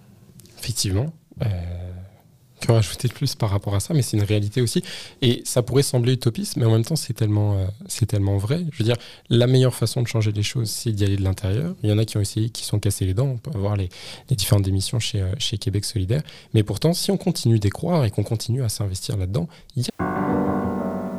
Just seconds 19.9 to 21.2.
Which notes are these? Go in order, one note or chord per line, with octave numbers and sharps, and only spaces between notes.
G1 F#3
D3 G3
B3
G1 A#3
G1
G1
F#2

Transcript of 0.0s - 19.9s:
Effectivement. Euh que rajouter de plus par rapport à ça, mais c'est une réalité aussi. Et ça pourrait sembler utopiste, mais en même temps, c'est tellement, euh, tellement vrai. Je veux dire, la meilleure façon de changer les choses, c'est d'y aller de l'intérieur. Il y en a qui ont essayé, qui sont cassés les dents. On peut voir les, différentes démissions chez, euh, chez Québec Solidaire. Mais pourtant, si on continue d'y croire et qu'on continue à s'investir là-dedans, il y